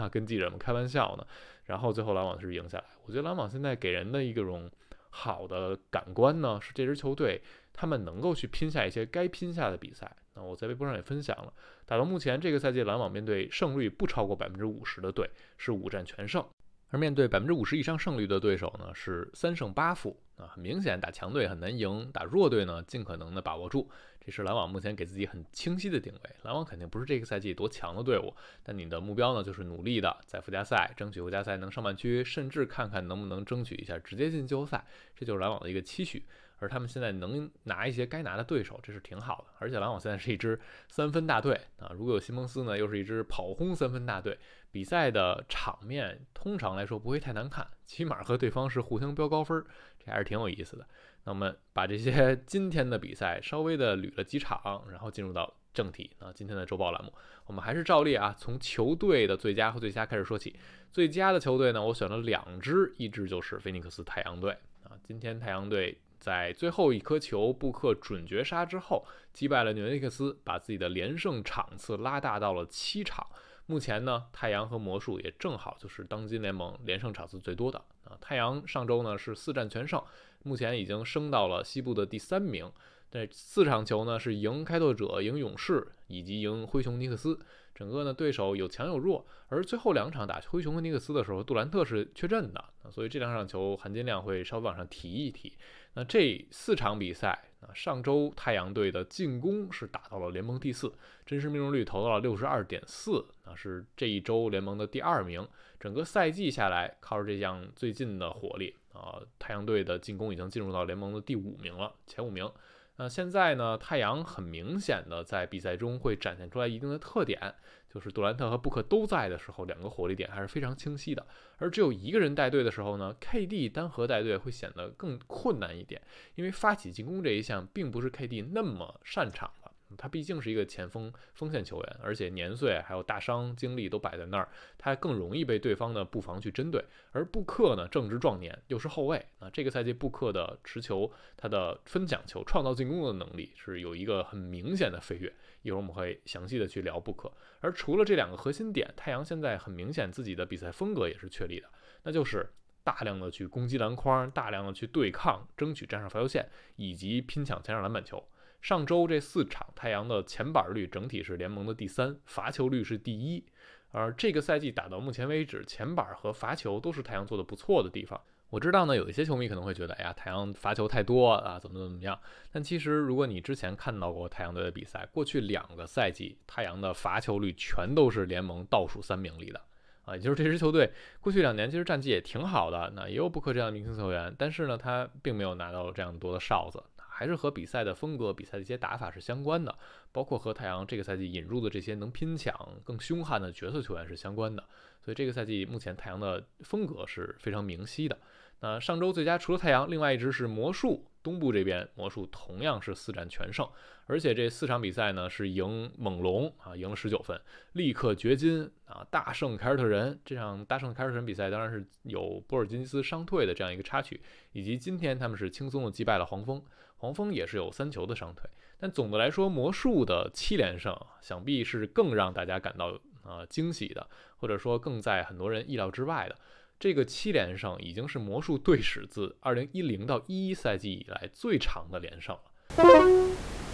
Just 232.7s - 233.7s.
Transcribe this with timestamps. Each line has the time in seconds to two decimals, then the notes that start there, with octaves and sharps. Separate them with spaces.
232.78 E4
232.83 F4
232.88 C5
232.94 D#4
232.99 F#4